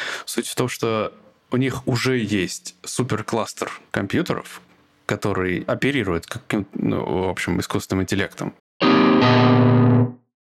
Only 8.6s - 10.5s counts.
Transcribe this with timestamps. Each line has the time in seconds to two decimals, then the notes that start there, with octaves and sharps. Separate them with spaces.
8.82 A#3 C4 D#4 G4 C#5
9.22 A#2 D3 B3 G4 D#5 A5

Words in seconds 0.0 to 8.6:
Суть в том, что у них уже есть суперкластер компьютеров, который оперирует каким ну, в общем, искусственным интеллектом.